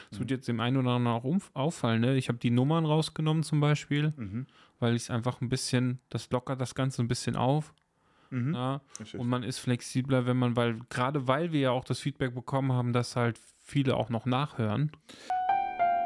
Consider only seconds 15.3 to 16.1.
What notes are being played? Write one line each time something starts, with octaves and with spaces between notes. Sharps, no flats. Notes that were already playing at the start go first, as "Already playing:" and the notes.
Already playing: F#5
G5
F5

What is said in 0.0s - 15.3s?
es Mhm. wird jetzt dem einen oder anderen auch auffallen. Ne? Ich habe die Nummern rausgenommen zum Beispiel, mhm. weil ich es einfach ein bisschen, das lockert das Ganze ein bisschen auf. Mhm. Richtig. Und man ist flexibler, wenn man, weil gerade weil wir ja auch das Feedback bekommen haben, dass halt viele auch noch nachhören.